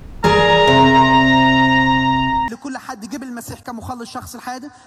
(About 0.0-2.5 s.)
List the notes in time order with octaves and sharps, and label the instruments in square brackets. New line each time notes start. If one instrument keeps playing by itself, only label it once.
[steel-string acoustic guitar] G#4 A#4 D5 [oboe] A#5
[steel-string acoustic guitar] C3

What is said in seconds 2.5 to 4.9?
لكل حد جيب المسيح كمخلص شخص الحادث